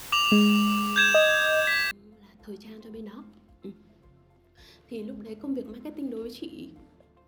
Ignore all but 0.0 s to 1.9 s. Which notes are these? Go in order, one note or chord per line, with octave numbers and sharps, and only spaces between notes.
D6 F7 F#7
G#3
G6 G#6 E7
D#5
B6